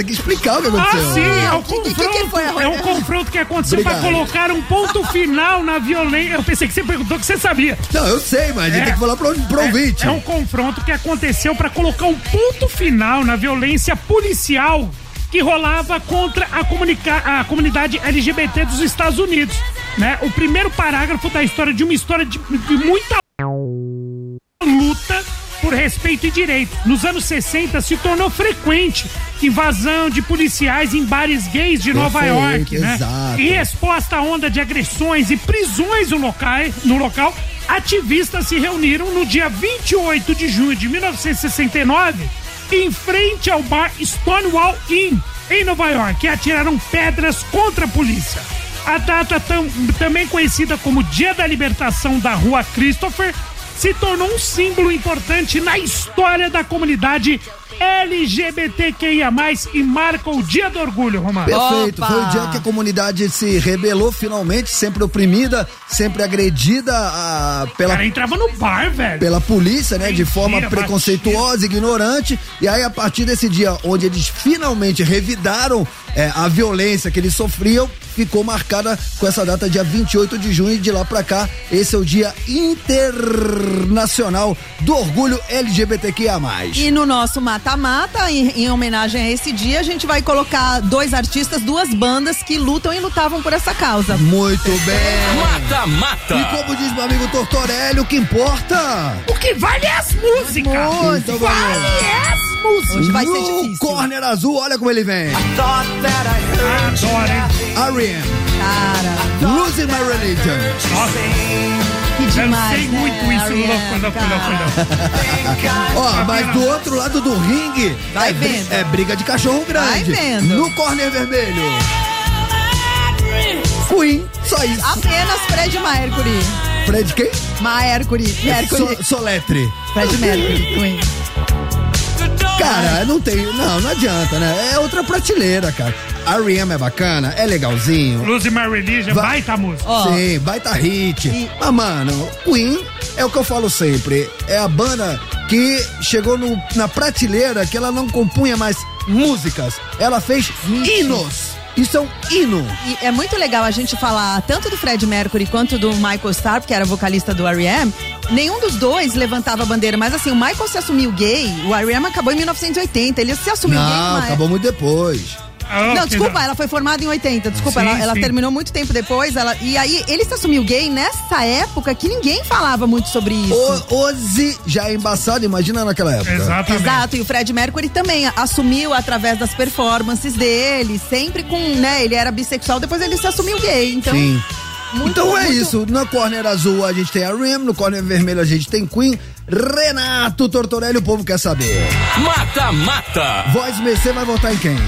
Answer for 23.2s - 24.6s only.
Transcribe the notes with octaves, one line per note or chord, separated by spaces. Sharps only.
C#3
B2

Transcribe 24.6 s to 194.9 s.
luta por respeito e direitos. Nos anos 60 se tornou frequente invasão de policiais em bares gays de Nova Perfeito, York, né? exato. E exposta à onda de agressões e prisões no local, no local, ativistas se reuniram no dia 28 de junho de 1969 em frente ao bar Stonewall Inn, em Nova York, e atiraram pedras contra a polícia. A data tam- também conhecida como Dia da Libertação da Rua Christopher se tornou um símbolo importante na história da comunidade LGBTQIA+, e marca o Dia do Orgulho, Romano. Perfeito, Opa! foi o dia que a comunidade se rebelou finalmente, sempre oprimida, sempre agredida ah, O pela, cara entrava no bar, velho. pela polícia, né? De Mentira, forma preconceituosa, ignorante. E aí, a partir desse dia, onde eles finalmente revidaram eh, a violência que eles sofriam, ficou marcada com essa data, dia 28 de junho. E de lá pra cá, esse é o Dia Internacional do Orgulho LGBTQIA. E no nosso mata-mata, em, em homenagem a esse dia, a gente vai colocar dois artistas, duas bandas que lutam e lutavam por essa causa. Muito bem. Mata, mata. E como diz meu amigo Tortorelli, o que importa? O que vale é as músicas. Música. Então. Vale é as músicas. Vai ser no difícil. corner azul, olha como ele vem. Adoro, hein? R.E.M. Cara, Losing My Religion. Nossa, que eu demais, sei né, muito isso, louco. Ó, mas do outro lado do ringue Vai é, vendo. é briga de cachorro grande. Vai vendo. No corner vermelho. Queen, só isso. Apenas Fred Mercury. Fred quem? Mercury. Mercury. So, Soletre. Fred Mercury. Queen. Cara, não tem. Não, não adianta, né? É outra prateleira, cara. R.E.M. é bacana, é legalzinho. Lose My Religion, Va- baita música. Ó. Sim, baita hit. E- Mas, mano, Queen é o que eu falo sempre. É a banda que chegou no- na prateleira que ela não compunha mais músicas. Ela fez hinos. Isso é um hino. E é muito legal a gente falar tanto do Fred Mercury quanto do Michael Starr, que era vocalista do R.E.M. Nenhum dos dois levantava a bandeira, mas assim, o Michael se assumiu gay, o R.E.M. acabou em 1980, ele se assumiu gay Não, acabou muito depois. Ah, Não, desculpa, da- ela foi formada em 80. Desculpa, Sim, ela, ela terminou muito tempo depois. Ela, e aí, ele se assumiu gay nessa época que ninguém falava muito sobre isso. O, Ozzy já é embaçado, imagina naquela época. Exatamente. Exato, e o Fred Mercury também assumiu através das performances dele, sempre com, né, ele era bissexual, depois ele se assumiu gay, então... Sim. Muito- então é muito- isso. Na corner azul a gente tem a Rim, no corner vermelho a gente tem Queen. Renato Tortorelli, o povo quer saber. Mata Mata. Voz MC vai votar em quem?